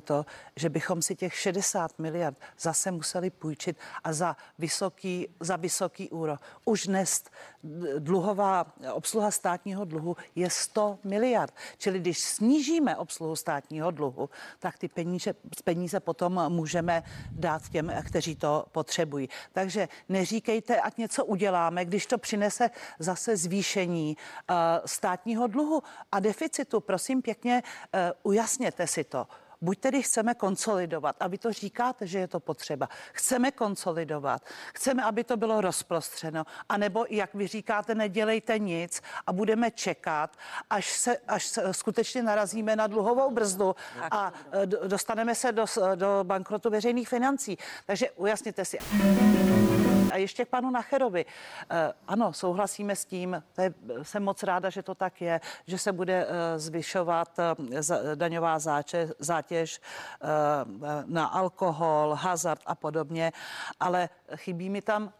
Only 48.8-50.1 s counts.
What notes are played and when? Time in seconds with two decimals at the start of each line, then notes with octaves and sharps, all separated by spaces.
48.90 G#3
48.99 F#3 G3
49.16 G#3 B3
49.34 F#3 G3
49.46 G3
49.51 A2 G#3
49.68 A2 F#3
49.78 G#3
49.85 G3 B3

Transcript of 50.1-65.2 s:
A ještě k panu Nacherovi. E, Ano, souhlasíme s tím, to je, jsem moc ráda, že to tak je, že se bude e, zvyšovat daňová záče, zátěž na alkohol, hazard a podobně, ale chybí mi tam